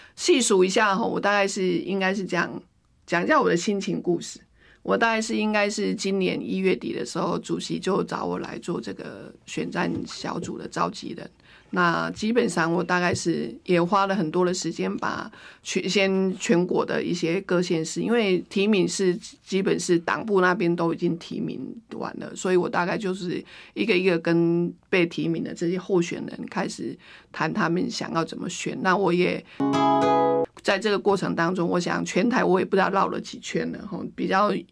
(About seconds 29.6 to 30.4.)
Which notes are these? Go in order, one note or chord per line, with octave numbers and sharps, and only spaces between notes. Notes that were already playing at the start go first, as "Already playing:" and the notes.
Already playing: C#3 G#3 C#4 F#4
E4 G#4
G#4 B4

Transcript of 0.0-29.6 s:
细数一下哈，我大概是应该是这样讲一下我的心情故事。我大概是应该是今年一月底的时候，主席就找我来做这个选战小组的召集人。那基本上我大概是也花了很多的时间，把全先全国的一些各县市，因为提名是基本是党部那边都已经提名完了，所以我大概就是一个一个跟被提名的这些候选人开始谈他们想要怎么选。那我也